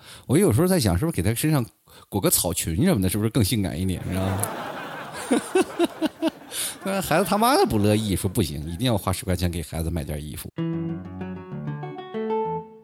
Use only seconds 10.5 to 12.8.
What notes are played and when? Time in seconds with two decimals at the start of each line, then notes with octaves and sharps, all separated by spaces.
10.58 E3
10.73 F#2
10.89 F#2
11.05 F#2
11.21 F#3
11.36 F#3
11.52 D2
11.67 D3
11.83 F#4
11.98 F#4
12.14 A3
12.30 A4
12.45 E2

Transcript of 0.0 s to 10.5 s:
我有时候在想，是不是给他身上裹个草裙什么的，是不是更性感一点？你知道吗？那孩子他妈的不乐意，说不行，一定要花十块钱给孩子买件衣服。